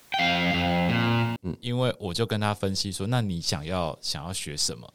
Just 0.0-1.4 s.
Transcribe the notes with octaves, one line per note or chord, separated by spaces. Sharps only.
G5
F2 F5
F2
A#2